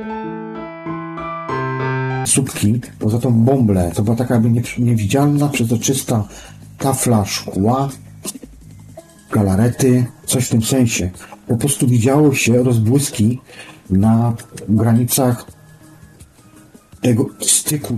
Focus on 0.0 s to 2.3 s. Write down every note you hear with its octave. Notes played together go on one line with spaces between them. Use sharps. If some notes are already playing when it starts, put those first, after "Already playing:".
Already playing: A3
A5
E3
E4
E3 C6
E4 D6
C3 C6
C3
G5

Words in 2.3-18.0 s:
słupki, poza tą bąblę. To była taka jakby niewidzialna, przezroczysta tafla szkła, galarety, coś w tym sensie. Po prostu widziało się rozbłyski na granicach tego styku